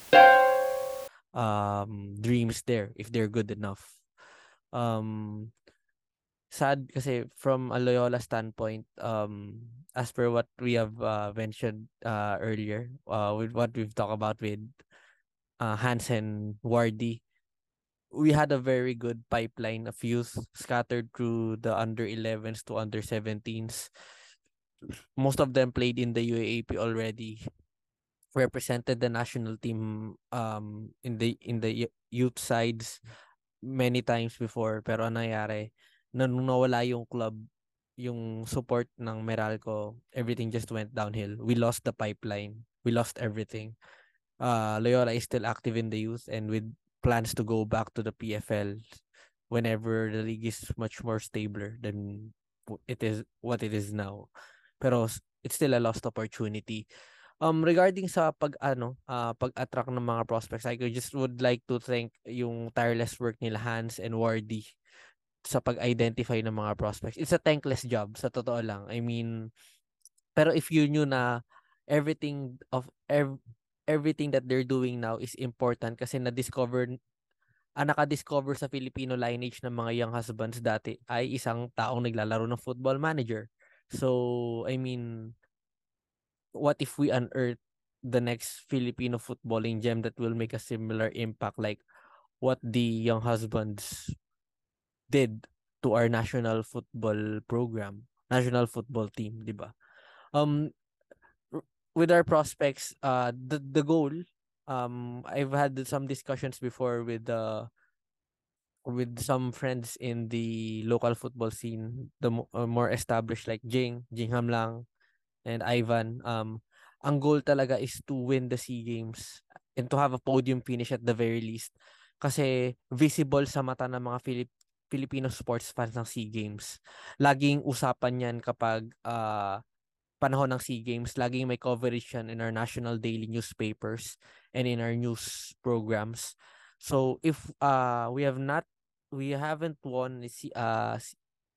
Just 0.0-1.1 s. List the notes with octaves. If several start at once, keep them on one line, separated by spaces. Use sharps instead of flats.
C5 C#5 F5 G5